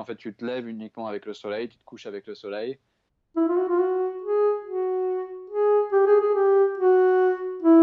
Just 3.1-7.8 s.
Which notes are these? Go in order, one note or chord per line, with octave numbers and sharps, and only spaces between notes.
E4
F4
F#4
F4
F#4
G#4
F#4
G#4
G4
G#4
G#4
G4
F#4
E4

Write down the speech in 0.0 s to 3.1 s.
En fait, tu te lèves uniquement avec le soleil, tu te couches avec le soleil.